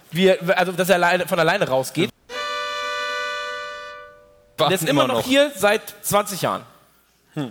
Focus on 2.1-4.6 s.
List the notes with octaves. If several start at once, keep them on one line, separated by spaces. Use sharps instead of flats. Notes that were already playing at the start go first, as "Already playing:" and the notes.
B4 D5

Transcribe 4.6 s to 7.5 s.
Wir Und der ist immer immer noch noch. hier seit 20 Jahren.